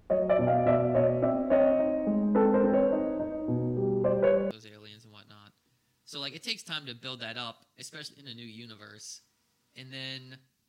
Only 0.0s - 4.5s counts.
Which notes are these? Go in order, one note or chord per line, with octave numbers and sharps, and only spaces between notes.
F#3 C#5 D#5
D5 E5
B2
D#5 F5
B2 D5 E5
B2 C#5 D#5
C4 D5 E5
C4 C#5 D#5
D#4
G#3
C4 A4 B4
A#4 C5
C4
B4 C#5
D#4
D#4
B2
G3
G3 C5 D5
B4 C#5
G3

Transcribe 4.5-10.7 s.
those aliens and whatnot. So like it takes time to build that up, especially in a new universe, and then